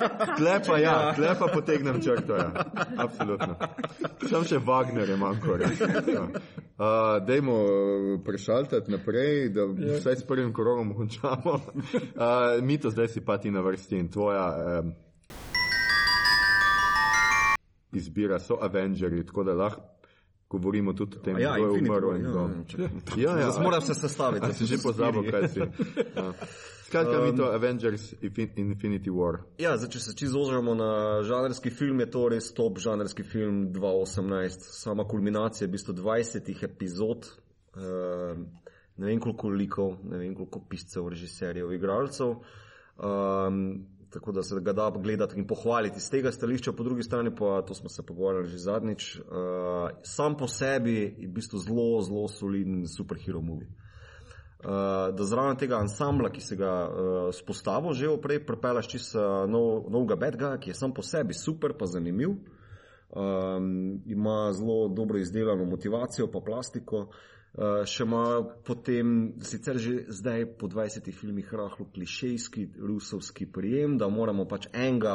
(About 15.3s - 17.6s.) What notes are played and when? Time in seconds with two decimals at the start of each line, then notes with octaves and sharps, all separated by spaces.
15.55 B5 B6
15.72 G6 A#6
15.89 D6 G#6
16.07 B5 G#6
16.25 B5 A6
16.43 G6
16.61 D6
16.78 B5
16.96 A5 A#6
17.13 F6 C7
17.31 C#6 D7